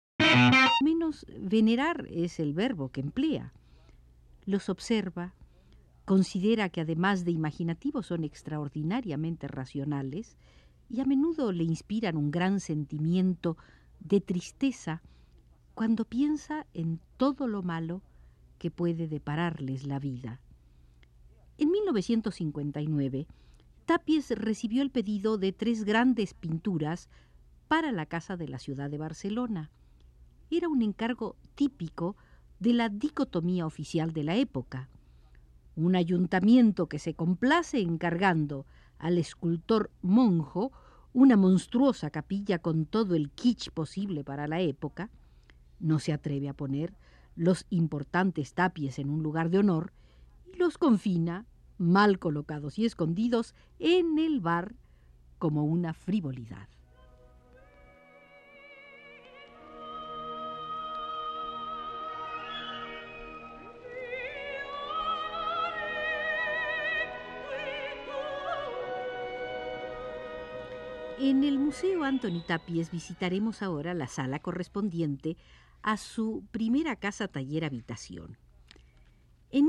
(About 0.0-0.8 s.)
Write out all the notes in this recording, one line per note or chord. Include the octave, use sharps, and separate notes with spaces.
D#4 E4
B2
C4
A#5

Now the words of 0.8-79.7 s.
menos venerar es el verbo que emplea. Los observa, considera que además de imaginativos son extraordinariamente racionales y a menudo le inspiran un gran sentimiento de tristeza cuando piensa en todo lo malo que puede depararles la vida. En 1959, Tapies recibió el pedido de tres grandes pinturas para la Casa de la Ciudad de Barcelona. Era un encargo típico de la dicotomía oficial de la época. Un ayuntamiento que se complace encargando al escultor Monjo una monstruosa capilla con todo el kitsch posible para la época, no se atreve a poner los importantes tapies en un lugar de honor y los confina, mal colocados y escondidos, en el bar como una frivolidad. En el Museo Anthony Tapies visitaremos ahora la sala correspondiente a su primera casa taller habitación. En